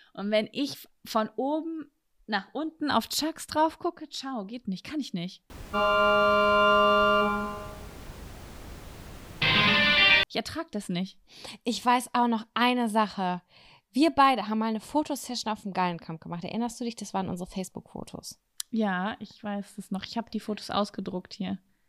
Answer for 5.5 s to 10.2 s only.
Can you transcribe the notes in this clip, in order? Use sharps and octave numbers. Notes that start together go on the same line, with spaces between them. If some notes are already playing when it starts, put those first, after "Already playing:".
G#3 D6 F6
D#3 C5
G#3
D4
G4
D#4